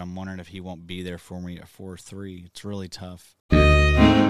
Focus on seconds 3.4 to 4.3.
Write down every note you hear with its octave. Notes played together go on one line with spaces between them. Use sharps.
D2 D#5
G#2 A3 C4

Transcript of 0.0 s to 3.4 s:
I'm wondering if he won't be there for me at four three. It's really tough.